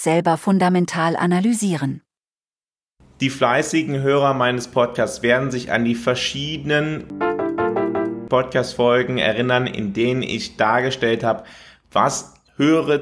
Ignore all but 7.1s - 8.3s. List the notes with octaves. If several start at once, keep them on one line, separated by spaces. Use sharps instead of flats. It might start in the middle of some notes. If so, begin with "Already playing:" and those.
Already playing: G2 D3 G3
F4 A4
E4 G4
A#2 G3 A#3 F4 A4
E4 G4
E4 G4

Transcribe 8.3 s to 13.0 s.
Podcast-Folgen erinnern, in denen ich dargestellt habe, was höhere